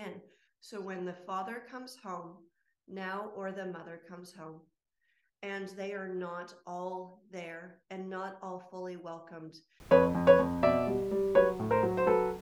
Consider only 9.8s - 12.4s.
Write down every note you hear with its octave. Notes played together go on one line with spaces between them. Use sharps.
F2 B4 C#5
F2
B4 C#5
F2
B2 D5 E5
G3
G3
F#3 B4 C#5
A2
A#4 C5
F#3
C5
F#3 A4 B4